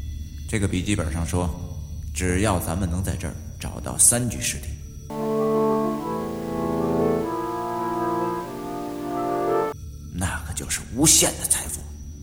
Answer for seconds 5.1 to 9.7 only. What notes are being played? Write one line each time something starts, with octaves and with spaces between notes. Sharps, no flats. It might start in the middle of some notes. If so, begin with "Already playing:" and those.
Already playing: D3 A3
F4
G4
F4
G4
F4
E2 C3 E3 A3 E4
F4
G4
A4
A#2 F3 A#3 E4
A#4
C5
C5
C3 F3 A#3 D4
E5
D5
A4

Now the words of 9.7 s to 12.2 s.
那可就是无限的财富。